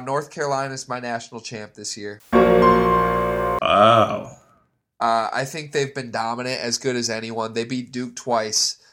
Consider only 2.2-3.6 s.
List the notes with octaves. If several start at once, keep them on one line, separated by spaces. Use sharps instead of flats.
A#1 A#2 F#3 A#3 C#6
C6